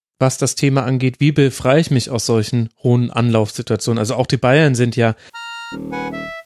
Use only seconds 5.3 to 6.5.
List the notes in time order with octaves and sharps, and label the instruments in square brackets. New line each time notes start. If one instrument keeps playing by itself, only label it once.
[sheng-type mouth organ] A#5 F6
[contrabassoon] D#1
[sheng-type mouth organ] B4 F#5 G#5
E5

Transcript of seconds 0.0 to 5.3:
was das Thema angeht. Wie befreie ich mich aus solchen hohen Anlaufsituationen? Also auch die Bayern sind ja